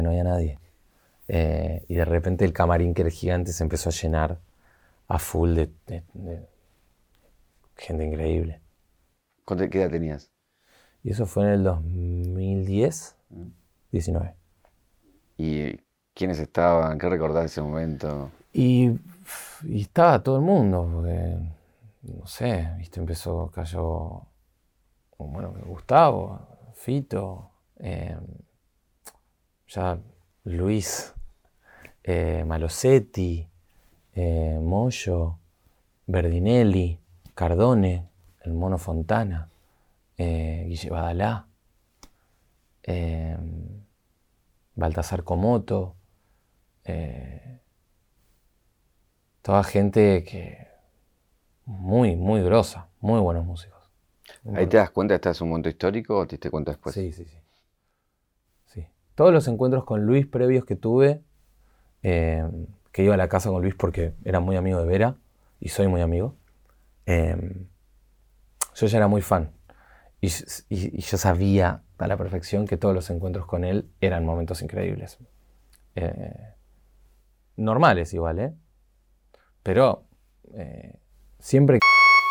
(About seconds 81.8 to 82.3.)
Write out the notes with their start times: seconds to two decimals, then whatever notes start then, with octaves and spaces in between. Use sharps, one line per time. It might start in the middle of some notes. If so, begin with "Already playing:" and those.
81.82 C#6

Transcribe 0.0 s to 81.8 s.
no había nadie. Eh, y de repente el camarín que era gigante se empezó a llenar a full de, gente increíble. ¿Cuánto edad tenías? Y eso fue en el 2010, 19. Mm. ¿Y ¿Quiénes estaban? ¿Qué recordás de ese momento? Y, estaba todo el mundo, porque, no sé, viste, empezó, cayó, bueno, Gustavo, Fito, eh, ya Luis, eh, Malosetti, eh, Moyo, Berdinelli, Cardone, el Mono Fontana, Guille Badalá, Baltasar Comoto, eh, toda gente que muy, muy grosa, muy buenos músicos. ¿Ahí te das cuenta que estás en un momento histórico o te diste cuenta después? Sí, sí, sí. sí. Todos los encuentros con Luis previos que tuve, eh, que iba a la casa con Luis porque era muy amigo de Vera y soy muy amigo, eh, yo ya era muy fan. Y, yo sabía a la perfección que todos los encuentros con él eran momentos increíbles normales igual, ¿eh? Pero eh, siempre